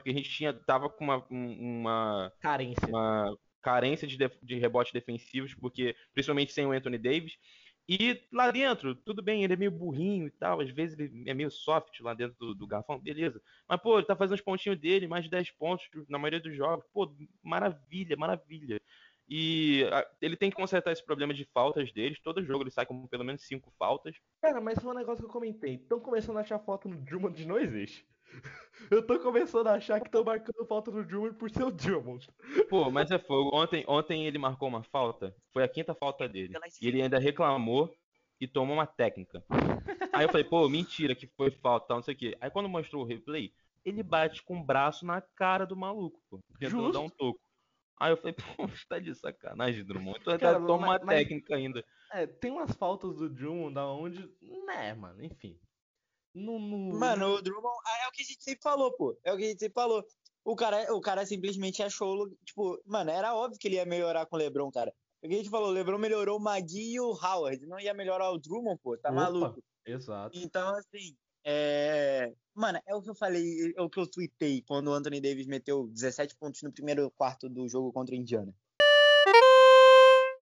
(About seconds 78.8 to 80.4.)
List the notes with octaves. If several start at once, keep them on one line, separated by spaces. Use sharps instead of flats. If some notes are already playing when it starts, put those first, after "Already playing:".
Already playing: D5
G4
A#4
C5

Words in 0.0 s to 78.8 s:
Porque a gente tinha tava com uma, uma carência, uma carência de, de rebotes defensivos, porque principalmente sem o Anthony Davis. E lá dentro, tudo bem, ele é meio burrinho e tal, às vezes ele é meio soft lá dentro do, do garfão, beleza. Mas, pô, ele tá fazendo os pontinhos dele, mais de 10 pontos na maioria dos jogos. Pô, maravilha, maravilha. E a, ele tem que consertar esse problema de faltas deles. Todo jogo ele sai com pelo menos 5 faltas. Cara, mas foi um negócio que eu comentei. Estão começando a achar foto no Drummond de não existe. Eu tô começando a achar que estão marcando falta no Drummond por ser o Drummond. Pô, mas é fogo. Ontem, ontem ele marcou uma falta. Foi a quinta falta dele. E ele ainda reclamou e tomou uma técnica. Aí eu falei, pô, mentira que foi falta, não sei o quê. Aí quando mostrou o replay, ele bate com o braço na cara do maluco, pô. Tentou dar um toco. Aí eu falei, pô, tá de sacanagem, Drummond. Tu Cara, toma uma mas, técnica ainda. É, tem umas faltas do Drummond onde. Né, mano, enfim. No, no... Mano, o Drummond ah, é o que a gente sempre falou, pô. É o que a gente sempre falou. O cara, o cara simplesmente achou. Tipo, mano, era óbvio que ele ia melhorar com o Lebron, cara. O que a gente falou, o Lebron melhorou o Magui e o Howard. Não ia melhorar o Drummond, pô. Tá Opa, maluco. Exato. Então, assim. É... Mano, é o que eu falei, é o que eu tuitei quando o Anthony Davis meteu 17 pontos no primeiro quarto do jogo contra a Indiana.